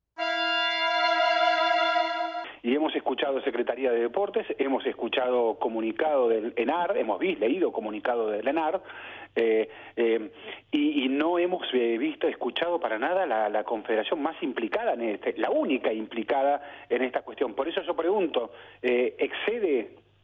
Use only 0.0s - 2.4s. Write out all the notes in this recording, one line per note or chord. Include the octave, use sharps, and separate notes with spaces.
E4 F5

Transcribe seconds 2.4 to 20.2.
Y hemos escuchado Secretaría de Deportes, hemos escuchado comunicado del ENAR, hemos visto, leído comunicado del ENAR. Eh, eh, y, no hemos eh, visto, escuchado para nada la, confederación más implicada en este, la única implicada en esta cuestión. Por eso yo pregunto, ¿excede